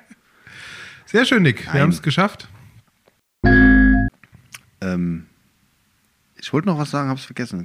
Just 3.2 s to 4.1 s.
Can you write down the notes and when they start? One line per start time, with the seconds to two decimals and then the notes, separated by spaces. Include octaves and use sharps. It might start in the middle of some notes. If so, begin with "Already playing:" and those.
3.44 G1 A2 G#3 C4 F5 G#6